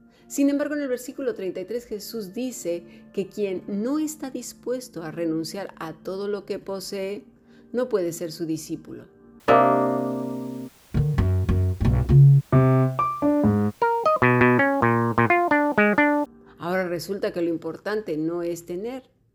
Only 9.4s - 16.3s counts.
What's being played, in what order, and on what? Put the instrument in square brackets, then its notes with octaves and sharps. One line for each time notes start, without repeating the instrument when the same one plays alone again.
[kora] C3 A#3 D4 D#4
[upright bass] D3 D#3
F#2
F#2
B1 G2
C#3 F4
[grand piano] C3
D6
D4
G#2
[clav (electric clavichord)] A#4
D#5
B2
B2
C#4
A#2
A#2
F4
D4
G#3
D4